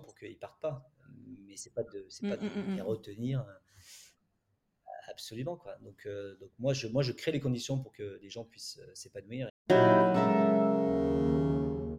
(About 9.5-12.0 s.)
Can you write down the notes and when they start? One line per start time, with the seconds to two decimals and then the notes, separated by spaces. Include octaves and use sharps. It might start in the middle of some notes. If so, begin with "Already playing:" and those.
9.70 A#2 F#3 D#4 E4 G4
10.14 C#3 G#3 A4 A#4 E5
10.84 D#2